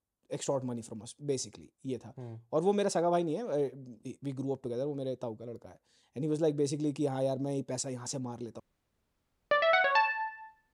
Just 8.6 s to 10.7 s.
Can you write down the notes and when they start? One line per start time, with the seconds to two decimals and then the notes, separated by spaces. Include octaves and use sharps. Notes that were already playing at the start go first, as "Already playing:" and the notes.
9.51 D5
9.62 E5
9.73 F#5
9.84 C#5
9.95 A5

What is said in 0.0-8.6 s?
extort money from us basically ये था। और वो मेरा सगा भाई नहीं है वी ग्रू अप टुगेदर वो मेरे ताऊ का लड़का है। And he was like basically कि हाँ यार मैं ये पैसा यहाँ से मार लेता